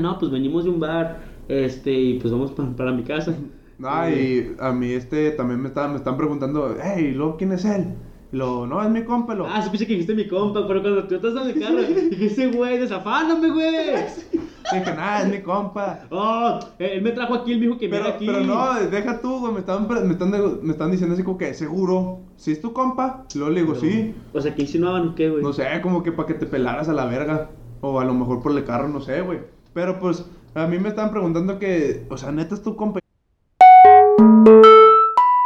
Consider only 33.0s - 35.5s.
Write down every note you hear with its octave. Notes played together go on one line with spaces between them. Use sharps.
F#5
G#4
A3
A4
E6
B5